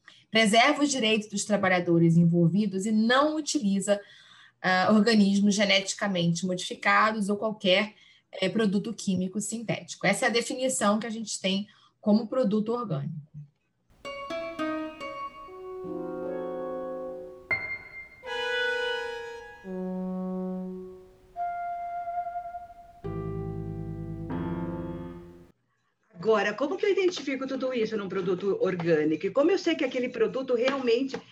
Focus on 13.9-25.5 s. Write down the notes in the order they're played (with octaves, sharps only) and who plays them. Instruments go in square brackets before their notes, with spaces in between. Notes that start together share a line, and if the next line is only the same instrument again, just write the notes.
[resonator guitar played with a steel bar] C#5
E4
D#4
C#5
[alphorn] F#4
[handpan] F3 D#4 F4 [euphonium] C4
[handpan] A4 C#5
[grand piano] C7
[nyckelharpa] A#4 G#5 [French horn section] B4
[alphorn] F#3
[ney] F5
[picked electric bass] G#1 [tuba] E3 [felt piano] G4
[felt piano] F2 F3